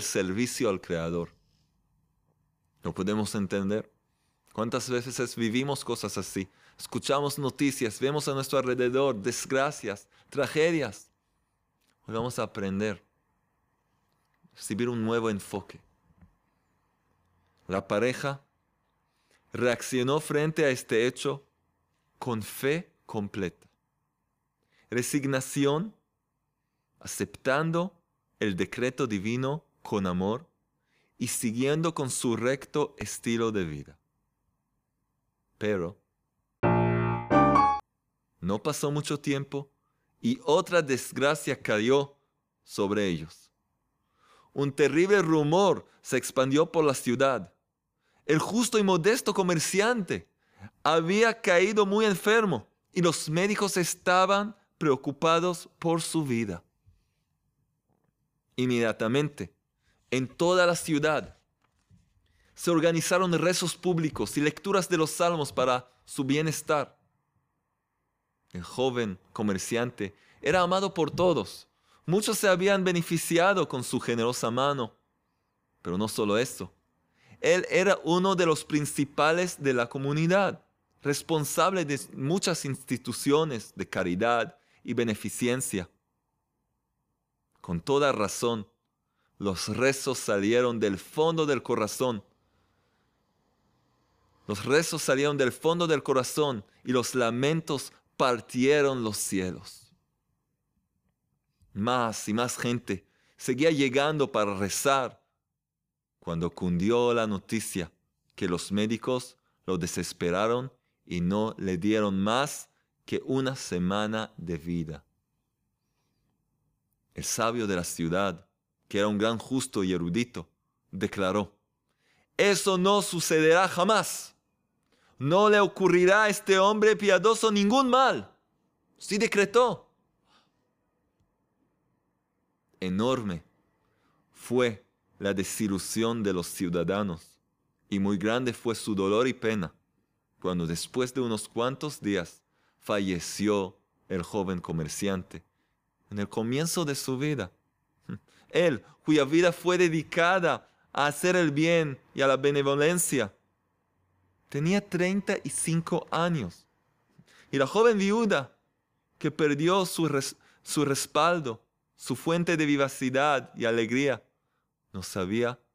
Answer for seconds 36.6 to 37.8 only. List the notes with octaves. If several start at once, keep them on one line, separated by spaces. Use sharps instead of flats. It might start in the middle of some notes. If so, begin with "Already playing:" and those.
A#1
C#2 D4 G5 D6
G#5 C#6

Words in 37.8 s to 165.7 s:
no pasó mucho tiempo y otra desgracia cayó sobre ellos. Un terrible rumor se expandió por la ciudad. El justo y modesto comerciante había caído muy enfermo y los médicos estaban preocupados por su vida. Inmediatamente, en toda la ciudad, se organizaron rezos públicos y lecturas de los salmos para su bienestar. El joven comerciante era amado por todos. Muchos se habían beneficiado con su generosa mano. Pero no solo eso. Él era uno de los principales de la comunidad, responsable de muchas instituciones de caridad y beneficencia. Con toda razón, los rezos salieron del fondo del corazón los rezos salieron del fondo del corazón y los lamentos partieron los cielos. Más y más gente seguía llegando para rezar, cuando cundió la noticia que los médicos lo desesperaron y no le dieron más que una semana de vida. El sabio de la ciudad, que era un gran justo y erudito, declaró, eso no sucederá jamás. No le ocurrirá a este hombre piadoso ningún mal. Sí decretó. Enorme fue la desilusión de los ciudadanos y muy grande fue su dolor y pena cuando después de unos cuantos días falleció el joven comerciante en el comienzo de su vida. Él, cuya vida fue dedicada a hacer el bien y a la benevolencia, tenía 35 años. Y la joven viuda, que perdió su, su respaldo, su fuente de vivacidad y alegría, no sabía